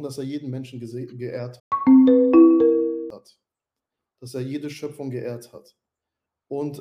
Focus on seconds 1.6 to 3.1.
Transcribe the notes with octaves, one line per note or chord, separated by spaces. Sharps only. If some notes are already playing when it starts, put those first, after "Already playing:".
C#6
C4
B4
E4
A#4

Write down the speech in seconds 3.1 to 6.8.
hat, dass er jede Schöpfung geehrt hat. Und